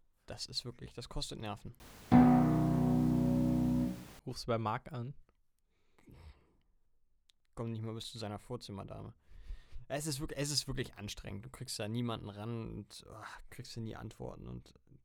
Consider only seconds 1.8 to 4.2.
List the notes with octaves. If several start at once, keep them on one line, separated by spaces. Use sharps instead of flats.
B1 D#3 B3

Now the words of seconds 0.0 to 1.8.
Das ist wirklich, das kostet Nerven.